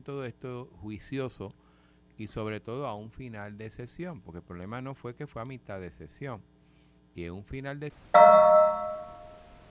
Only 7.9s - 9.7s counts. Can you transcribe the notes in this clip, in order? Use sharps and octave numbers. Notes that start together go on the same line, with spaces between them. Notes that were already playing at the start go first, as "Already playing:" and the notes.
D#5 F5 A#5 C#6 E6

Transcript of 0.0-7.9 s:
todo esto, juicioso y sobre todo a un final de sesión, porque el problema no fue que fue a mitad de sesión. Y en un final de